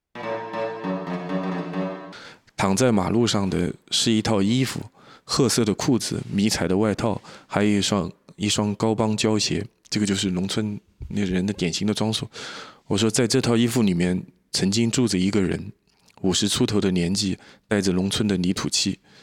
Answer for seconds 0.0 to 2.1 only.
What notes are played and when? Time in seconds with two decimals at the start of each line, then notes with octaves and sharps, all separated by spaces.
0.15 A#2
0.23 A2
0.53 A2
0.84 F#2
1.07 F2
1.29 F#2
1.43 F#2
1.52 F2
1.73 F#2